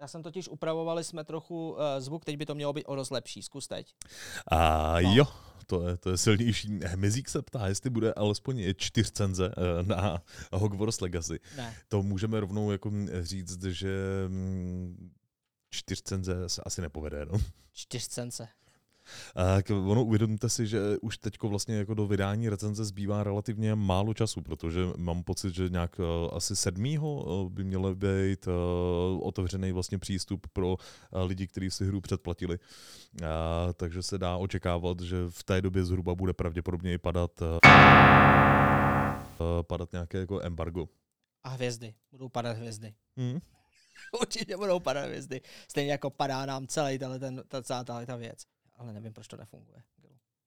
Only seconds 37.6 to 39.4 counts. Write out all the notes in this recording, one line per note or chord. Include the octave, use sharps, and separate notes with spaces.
G1 C#2 C#7